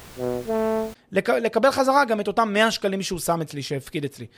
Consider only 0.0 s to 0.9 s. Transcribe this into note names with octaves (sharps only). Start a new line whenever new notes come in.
B2
A3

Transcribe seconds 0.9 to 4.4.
לקבל חזרה גם את אותם 100 שקלים שהוא שם אצלי, שהפקיד אצלי.